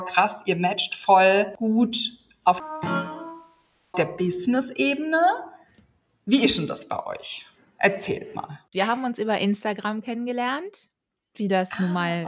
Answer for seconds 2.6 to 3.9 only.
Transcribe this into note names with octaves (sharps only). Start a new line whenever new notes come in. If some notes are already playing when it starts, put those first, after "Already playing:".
Already playing: D#4
F3 A3 C#4
E4